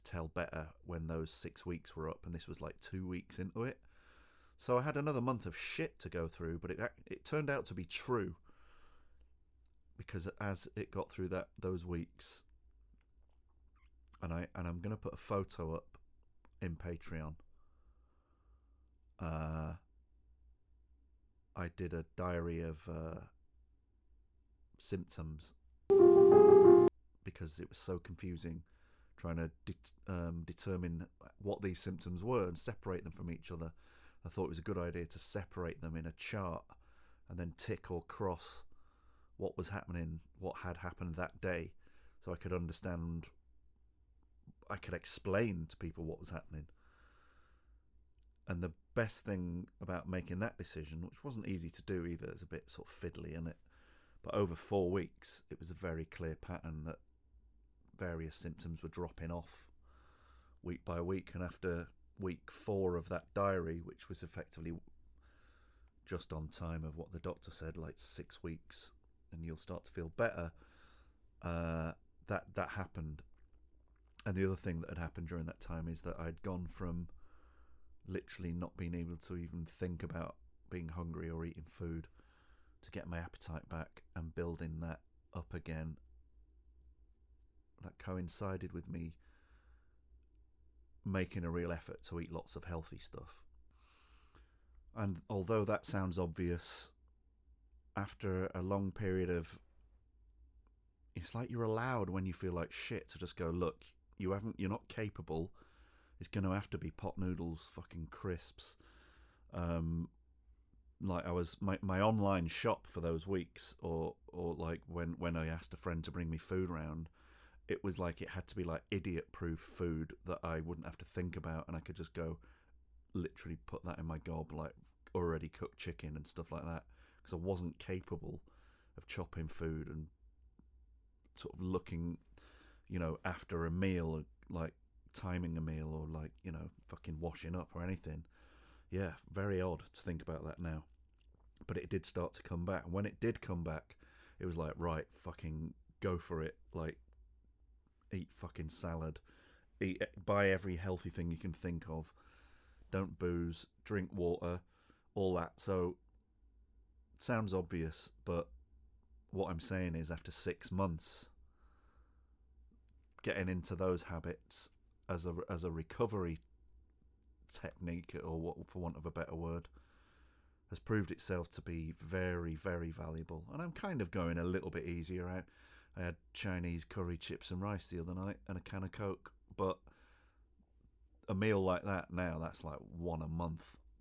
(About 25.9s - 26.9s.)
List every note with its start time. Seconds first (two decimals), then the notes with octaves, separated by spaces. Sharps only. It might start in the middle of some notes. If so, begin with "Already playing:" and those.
Already playing: G4 G#4
25.99 F4
26.15 G4
26.32 G#4
26.48 G4
26.64 F4